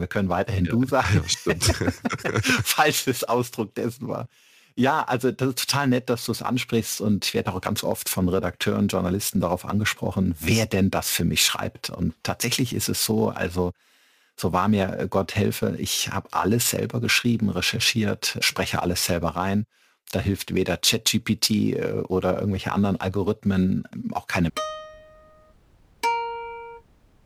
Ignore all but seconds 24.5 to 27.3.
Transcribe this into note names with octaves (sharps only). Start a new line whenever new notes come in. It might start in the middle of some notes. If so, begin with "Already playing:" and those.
D#5
A#4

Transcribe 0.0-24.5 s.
Wir können weiterhin ja, du sagen, ja, falls es Ausdruck dessen war. Ja, also das ist total nett, dass du es ansprichst und ich werde auch ganz oft von Redakteuren, Journalisten darauf angesprochen, wer denn das für mich schreibt. Und tatsächlich ist es so, also so war mir äh, Gott helfe, ich habe alles selber geschrieben, recherchiert, spreche alles selber rein. Da hilft weder ChatGPT äh, oder irgendwelche anderen Algorithmen, auch keine